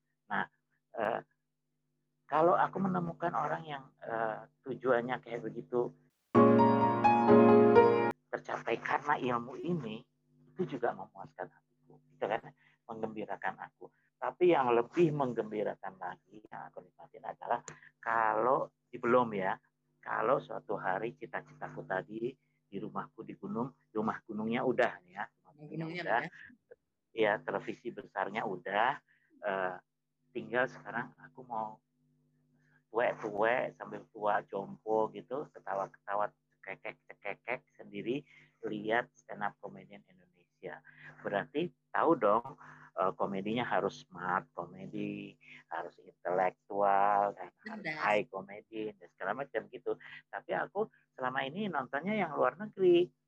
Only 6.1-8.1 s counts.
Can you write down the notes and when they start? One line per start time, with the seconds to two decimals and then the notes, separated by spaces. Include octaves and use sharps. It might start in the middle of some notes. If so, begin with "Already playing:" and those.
6.35 A#2 G#3 C#4 C#6
6.59 A#5
6.81 A#5
7.04 G#5
7.28 A#2 G#3 C#4 G#4
7.38 F4
7.49 G#4
7.75 A#4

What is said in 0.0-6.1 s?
Nah uh, kalau aku menemukan orang yang uh, tujuannya kayak begitu